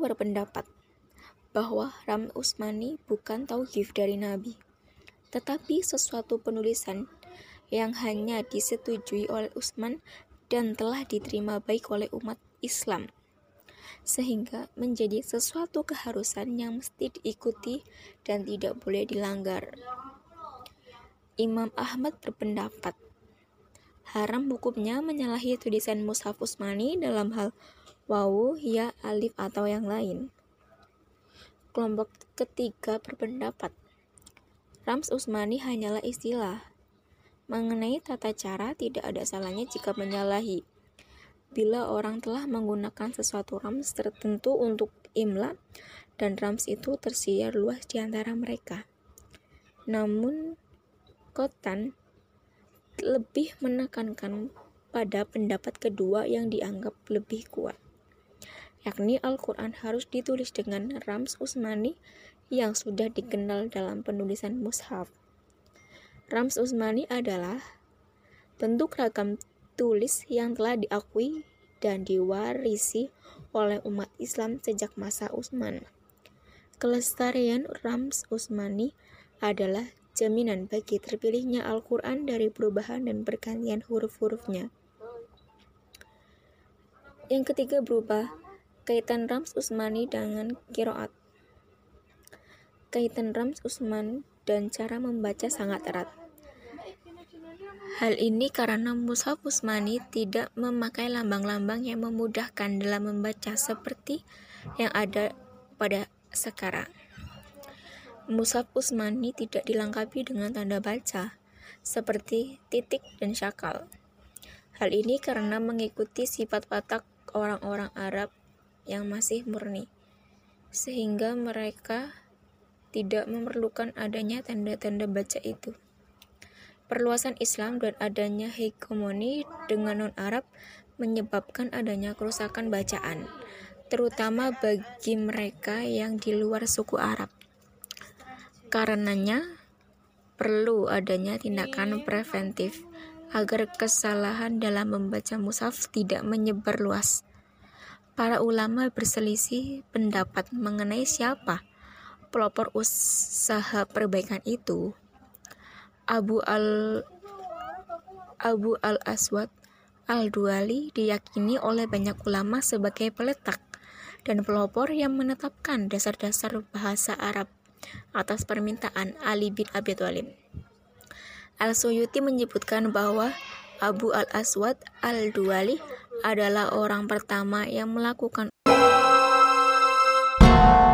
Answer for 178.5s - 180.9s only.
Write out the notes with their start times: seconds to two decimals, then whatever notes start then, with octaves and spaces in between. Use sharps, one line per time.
178.66 C#4 B4 C5 G5 E6
180.41 E2 A3 A#3 F#4 C5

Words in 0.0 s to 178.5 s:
berpendapat bahwa Ram Usmani bukan tauhid dari Nabi, tetapi sesuatu penulisan yang hanya disetujui oleh Utsman dan telah diterima baik oleh umat Islam, sehingga menjadi sesuatu keharusan yang mesti diikuti dan tidak boleh dilanggar. Imam Ahmad berpendapat haram hukumnya menyalahi tulisan Mushaf Usmani dalam hal wawu, ya, alif, atau yang lain. Kelompok ketiga berpendapat, Rams Usmani hanyalah istilah. Mengenai tata cara, tidak ada salahnya jika menyalahi. Bila orang telah menggunakan sesuatu rams tertentu untuk imla, dan rams itu tersiar luas di antara mereka. Namun, Kotan lebih menekankan pada pendapat kedua yang dianggap lebih kuat yakni Al-Quran harus ditulis dengan Rams Usmani yang sudah dikenal dalam penulisan mushaf. Rams Usmani adalah bentuk ragam tulis yang telah diakui dan diwarisi oleh umat Islam sejak masa Utsman. Kelestarian Rams Usmani adalah jaminan bagi terpilihnya Al-Quran dari perubahan dan pergantian huruf-hurufnya. Yang ketiga berubah Kaitan Rams Usmani dengan kiroat. Kaitan Rams Usman dan cara membaca sangat erat. Hal ini karena Mushaf Usmani tidak memakai lambang-lambang yang memudahkan dalam membaca seperti yang ada pada sekarang. Mushaf Usmani tidak dilengkapi dengan tanda baca seperti titik dan syakal. Hal ini karena mengikuti sifat watak orang-orang Arab yang masih murni, sehingga mereka tidak memerlukan adanya tanda-tanda baca itu. Perluasan Islam dan adanya hegemoni dengan non-Arab menyebabkan adanya kerusakan bacaan, terutama bagi mereka yang di luar suku Arab. Karenanya, perlu adanya tindakan preventif agar kesalahan dalam membaca mushaf tidak menyebar luas. Para ulama berselisih pendapat mengenai siapa pelopor usaha perbaikan itu. Abu al Abu al Aswad al Duali diyakini oleh banyak ulama sebagai peletak dan pelopor yang menetapkan dasar-dasar bahasa Arab atas permintaan Ali bin Abi Thalib. Al-Suyuti menyebutkan bahwa Abu al-Aswad al-Duali adalah orang pertama yang melakukan